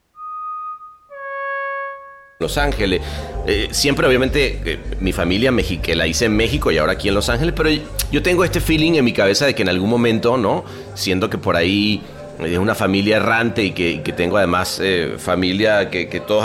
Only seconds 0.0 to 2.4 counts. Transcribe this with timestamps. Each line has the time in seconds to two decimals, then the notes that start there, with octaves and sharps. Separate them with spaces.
0.16 D#6
1.12 C#5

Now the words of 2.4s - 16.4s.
Los Ángeles. Eh, siempre, obviamente, eh, mi familia que la hice en México y ahora aquí en Los Ángeles, pero yo tengo este feeling en mi cabeza de que en algún momento, ¿no? Siendo que por ahí es una familia errante y que, y que tengo además eh, familia que, que todos